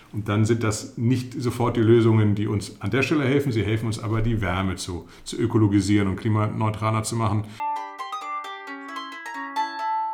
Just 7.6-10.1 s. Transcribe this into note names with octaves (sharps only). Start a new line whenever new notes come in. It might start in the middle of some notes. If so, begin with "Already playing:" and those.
Already playing: D4
G4 B5
G4 C6
D#6
D4 D6
G4 D6
C#4
E4
C6
E4
A#5
C#4
E4 A5
E4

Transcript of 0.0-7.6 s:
Und dann sind das nicht sofort die Lösungen, die uns an der Stelle helfen. Sie helfen uns aber, die Wärme zu, zu ökologisieren und klimaneutraler zu machen.